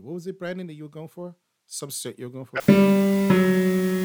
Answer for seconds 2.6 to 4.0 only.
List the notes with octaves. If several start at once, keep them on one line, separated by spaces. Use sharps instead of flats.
G3
F#3